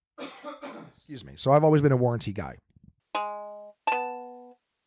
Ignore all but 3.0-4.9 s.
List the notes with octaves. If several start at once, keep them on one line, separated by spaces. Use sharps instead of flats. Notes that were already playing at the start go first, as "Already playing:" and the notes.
G#3
B3 A5